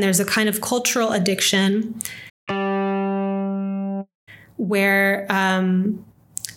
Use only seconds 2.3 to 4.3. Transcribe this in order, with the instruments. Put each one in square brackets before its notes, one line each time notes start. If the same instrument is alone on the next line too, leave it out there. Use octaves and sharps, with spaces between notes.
[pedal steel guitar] G3 D5